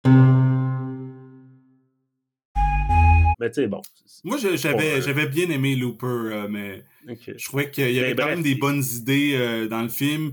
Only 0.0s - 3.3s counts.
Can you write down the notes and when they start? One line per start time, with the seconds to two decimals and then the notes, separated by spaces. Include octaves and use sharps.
0.05 C3
2.56 G1 G#5
2.89 E2 G#5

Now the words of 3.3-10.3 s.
Mais tu sais, bon. Moi, j'avais euh, j'avais bien aimé Looper, euh, mais je trouvais qu'il y avait quand bref. même des bonnes idées euh, dans le film.